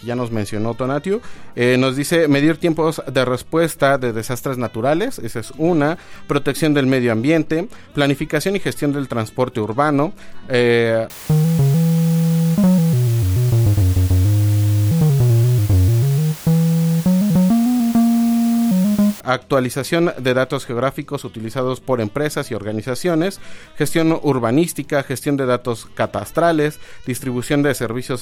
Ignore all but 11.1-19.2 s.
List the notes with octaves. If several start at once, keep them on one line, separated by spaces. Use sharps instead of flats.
D#3
E3
C#3
E3
G#3
F#3
E3
B2
A#2
F#2
B2
A#2
G#2
G#2
F#2
F#2
F#2
G#2
E3
D#3
C#3
B2
A#2
B2
G#2
G#2
F#2
A#2
C#3
D#3
E3
F#3
G#3
E3
F#3
A#3
B3
A#3
A#3
F#3
G#3
G#3